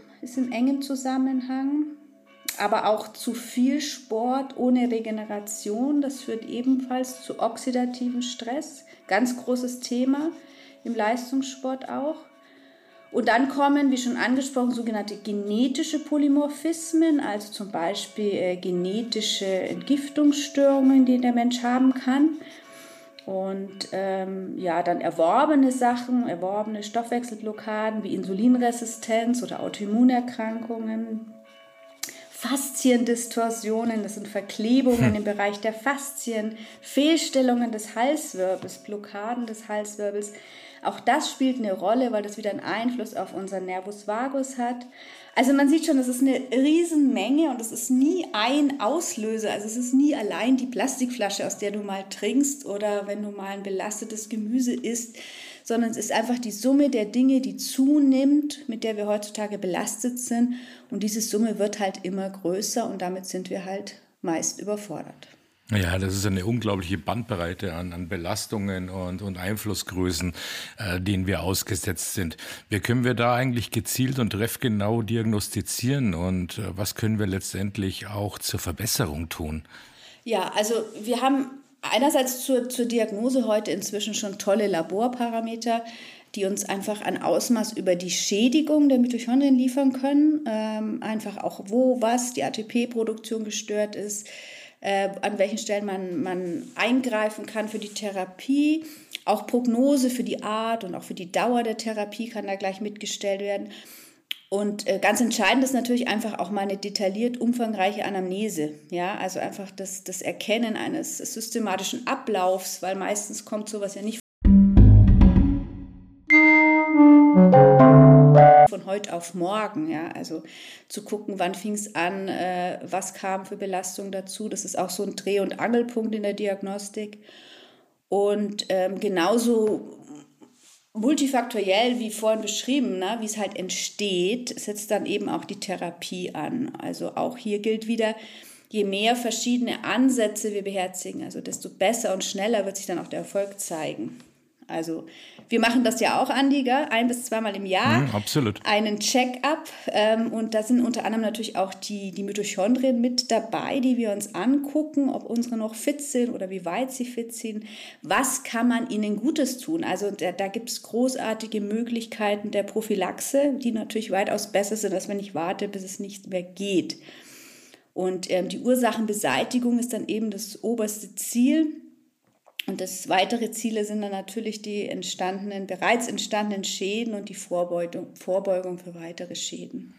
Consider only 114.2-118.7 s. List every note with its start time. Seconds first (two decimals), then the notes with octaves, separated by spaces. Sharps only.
114.45 G3
114.77 G#1
115.08 D#1
115.21 F#3
115.36 C#4
116.30 D#4 C7
116.93 D4
117.36 F#3
117.52 C#3 C5 G5
117.79 D3 C4 E5 C6
118.35 D5 D#5 F#5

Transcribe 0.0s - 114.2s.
ist in engem Zusammenhang. Aber auch zu viel Sport ohne Regeneration, das führt ebenfalls zu oxidativem Stress. Ganz großes Thema im Leistungssport auch. Und dann kommen, wie schon angesprochen, sogenannte genetische Polymorphismen, also zum Beispiel äh, genetische Entgiftungsstörungen, die der Mensch haben kann. Und ähm, ja, dann erworbene Sachen, erworbene Stoffwechselblockaden wie Insulinresistenz oder Autoimmunerkrankungen, Fasziendistorsionen, das sind Verklebungen hm. im Bereich der Faszien, Fehlstellungen des Halswirbels, Blockaden des Halswirbels. Auch das spielt eine Rolle, weil das wieder einen Einfluss auf unseren Nervus vagus hat. Also man sieht schon, es ist eine Riesenmenge und es ist nie ein Auslöser. Also es ist nie allein die Plastikflasche, aus der du mal trinkst oder wenn du mal ein belastetes Gemüse isst, sondern es ist einfach die Summe der Dinge, die zunimmt, mit der wir heutzutage belastet sind. Und diese Summe wird halt immer größer und damit sind wir halt meist überfordert. Ja, das ist eine unglaubliche Bandbreite an, an Belastungen und, und Einflussgrößen, äh, denen wir ausgesetzt sind. Wie können wir da eigentlich gezielt und treffgenau diagnostizieren und äh, was können wir letztendlich auch zur Verbesserung tun? Ja, also wir haben einerseits zur, zur Diagnose heute inzwischen schon tolle Laborparameter, die uns einfach ein Ausmaß über die Schädigung der Mitochondrien liefern können. Ähm, einfach auch wo, was die ATP-Produktion gestört ist, äh, an welchen Stellen man, man eingreifen kann für die Therapie. Auch Prognose für die Art und auch für die Dauer der Therapie kann da gleich mitgestellt werden. Und äh, ganz entscheidend ist natürlich einfach auch mal eine detailliert umfangreiche Anamnese. Ja, also einfach das, das Erkennen eines systematischen Ablaufs, weil meistens kommt sowas ja nicht